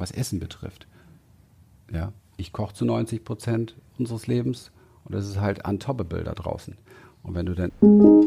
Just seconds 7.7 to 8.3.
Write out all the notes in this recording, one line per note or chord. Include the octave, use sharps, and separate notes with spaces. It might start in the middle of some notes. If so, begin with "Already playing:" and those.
G#3
D#4 G#4